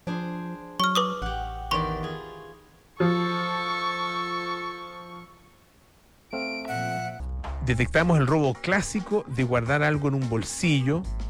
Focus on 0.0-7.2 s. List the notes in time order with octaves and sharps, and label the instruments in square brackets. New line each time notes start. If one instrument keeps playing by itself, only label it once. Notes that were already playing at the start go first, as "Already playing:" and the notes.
[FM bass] F3 [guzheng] D4 G#4 C5
[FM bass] F#3 [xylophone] C#6 F6
[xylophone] B4 D6 D#6
[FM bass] A1 [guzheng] G4 F#5
[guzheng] E2 D#3 D5 [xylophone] C6 C#6
[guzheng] F4 G#4
[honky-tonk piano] F3 [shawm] A4 [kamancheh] C#6
[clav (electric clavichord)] A3 C4 F5 [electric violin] D7
[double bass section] A#2 F3 [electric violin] E5 [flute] F#5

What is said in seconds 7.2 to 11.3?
detectamos el robo clásico de guardar algo en un bolsillo,